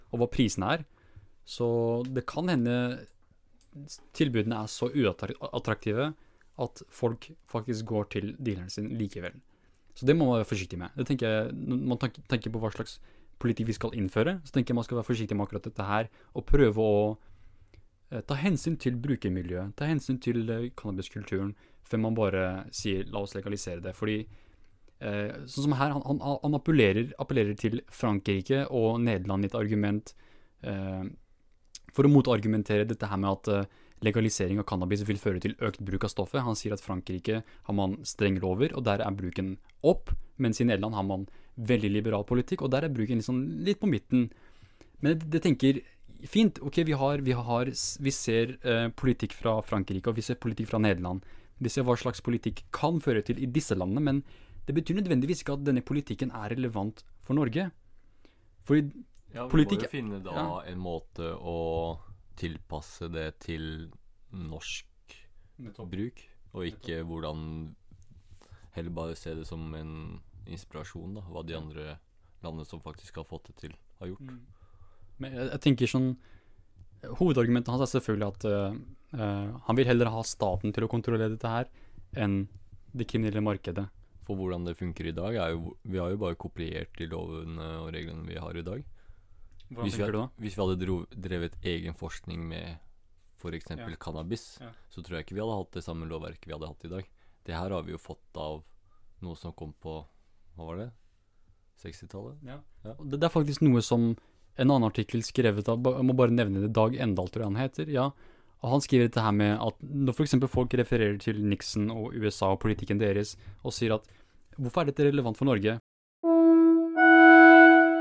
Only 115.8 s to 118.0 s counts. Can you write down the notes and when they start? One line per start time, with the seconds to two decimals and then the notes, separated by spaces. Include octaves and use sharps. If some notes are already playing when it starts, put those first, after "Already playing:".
116.25 E4
116.98 E4 F#5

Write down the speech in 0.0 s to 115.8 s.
og hva prisene er. Så det kan hende tilbudene er så uattraktive at folk faktisk går til dealeren sin likevel. Så det må man være forsiktig med. Det tenker jeg, man tenker på hva slags politikk vi skal innføre, så tenker jeg man skal være forsiktig med akkurat dette her, og prøve å eh, ta hensyn til brukermiljøet, ta hensyn til eh, cannabiskulturen, før man bare sier 'la oss legalisere det'. Fordi eh, sånn som her, han, han, han appellerer, appellerer til Frankrike og Nederland i et argument for å motargumentere dette her med at legalisering av cannabis vil føre til økt bruk av stoffet. Han sier at Frankrike har man strenge lover, og der er bruken opp, mens i Nederland har man veldig liberal politikk, og der er bruken liksom litt på midten. Men det, det tenker fint, ok, vi har, vi har vi ser eh, politikk fra Frankrike, og vi ser politikk fra Nederland. Vi ser hva slags politikk kan føre til i disse landene, men det betyr nødvendigvis ikke at denne politikken er relevant for Norge. Fordi Ja, vi Politikk- må jo finne da ja. en måte å tilpasse det til norsk bruk, og ikke hvordan Heller bare se det som en inspirasjon, da, hva de andre landene som faktisk har fått det til, har gjort. Men jeg, jeg tenker sånn Hovedargumentet hans er selvfølgelig at uh, han vil heller ha staten til å kontrollere dette her, enn det kriminelle markedet. For hvordan det funker i dag, er jo Vi har jo bare kopiert de lovene og reglene vi har i dag. Hvordan Hvis vi, tenker du da? hvis vi hadde dro, drevet egen forskning med f.eks. Ja. cannabis, Ja. så tror jeg ikke vi hadde hatt det samme lovverket vi hadde hatt i dag. Det her har vi jo fått av noe som kom på Hva var det? 60-tallet? Ja. Ja. Det, det er faktisk noe som en annen artikkel skrevet av Jeg må bare nevne det. Dag Endal, tror jeg han heter. Ja. Og Han skriver dette her med at når f.eks. folk refererer til Nixon og USA og politikken deres, og sier at hvorfor er dette relevant for Norge?